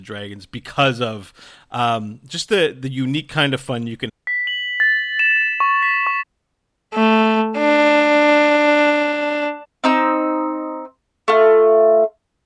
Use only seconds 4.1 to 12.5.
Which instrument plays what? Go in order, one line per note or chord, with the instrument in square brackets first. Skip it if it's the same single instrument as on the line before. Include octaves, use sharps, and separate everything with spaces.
[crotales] B6
F#7
A6
E7
C#6
B6
C#6
[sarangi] A3
D4
[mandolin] C4 D#4 E6
A3 F4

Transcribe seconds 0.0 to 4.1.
and Dragons because of um, just the the unique kind of fun you can